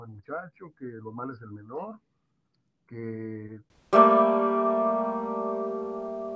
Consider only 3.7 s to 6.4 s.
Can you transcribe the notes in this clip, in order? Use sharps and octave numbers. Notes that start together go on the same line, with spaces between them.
G3 A3 A#3 D5